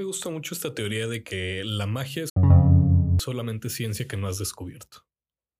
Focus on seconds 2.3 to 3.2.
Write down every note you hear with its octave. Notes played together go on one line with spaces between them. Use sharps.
F#2
C#3
F2